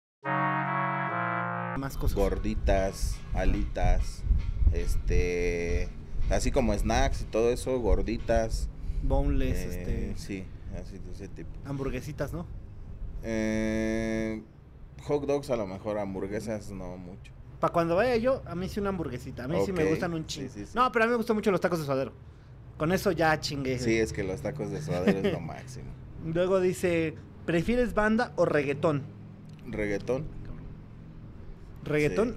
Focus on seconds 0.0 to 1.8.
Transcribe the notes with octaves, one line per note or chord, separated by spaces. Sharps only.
C#3 F#3 D#4
E4
A#2 F3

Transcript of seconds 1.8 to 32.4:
más cosas? gorditas, alitas, este, así como snacks y todo eso, gorditas. Boneless, eh, este, Sí, así de ese tipo. hamburguesitas, ¿no? Eh, hot dogs a lo mejor, hamburguesas no mucho. Para cuando vaya yo, a mí sí una hamburguesita. A mí sí me gustan un chingo. sí, sí. No, pero a mí me gustan mucho los tacos de suadero. Con eso ya chingué. Sí, es que los tacos de suadero es lo máximo. Luego dice, ¿prefieres banda o reggaetón? Reggaetón, Reggaetón,